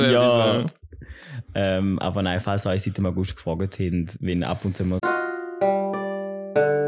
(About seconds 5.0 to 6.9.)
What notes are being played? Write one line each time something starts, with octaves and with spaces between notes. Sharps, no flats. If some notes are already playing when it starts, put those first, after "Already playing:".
F4 F#4 D#5
G3
D5
D3